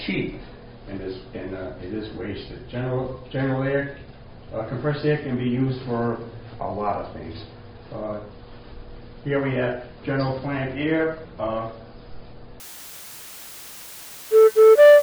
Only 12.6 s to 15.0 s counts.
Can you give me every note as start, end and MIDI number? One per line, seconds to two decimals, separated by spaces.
14.32 14.47 69
14.56 14.73 69
14.77 14.96 74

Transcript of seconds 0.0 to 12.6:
cheap, and is and uh, it is wasted. General general air uh, compressed air can be used for a lot of things. Uh, here we have general plant air, uh,